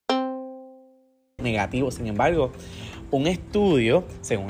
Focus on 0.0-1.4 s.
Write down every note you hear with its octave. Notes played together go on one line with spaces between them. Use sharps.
C4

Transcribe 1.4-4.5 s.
negativo. Sin embargo, un estudio, según